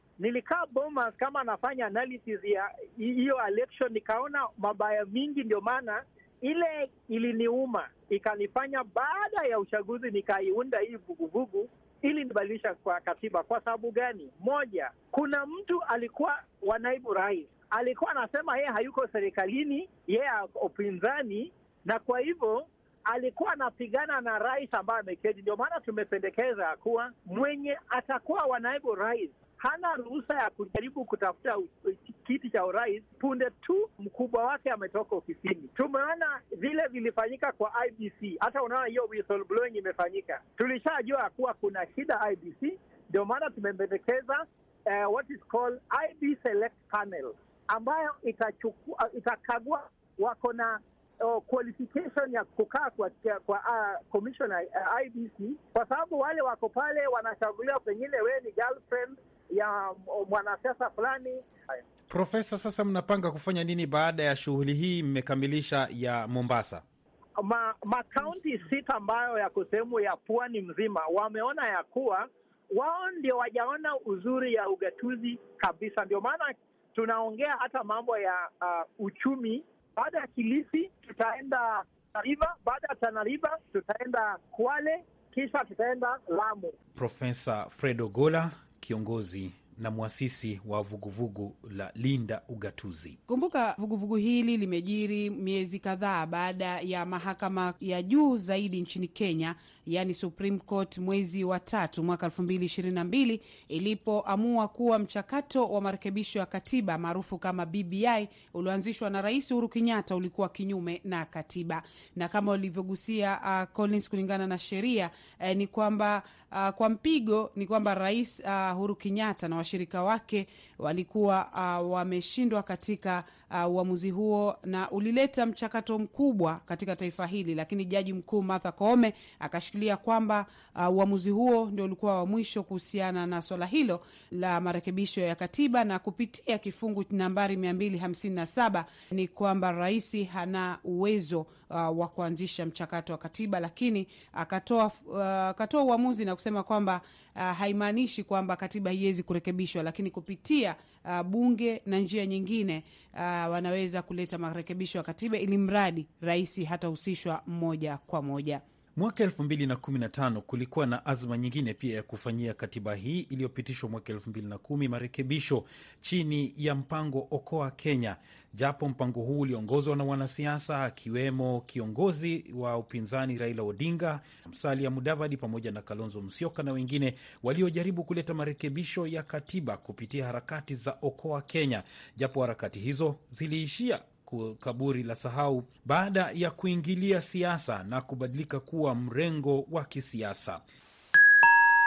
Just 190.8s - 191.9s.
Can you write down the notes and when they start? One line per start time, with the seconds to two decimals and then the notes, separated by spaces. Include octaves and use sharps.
191.14 G#6
191.43 A#5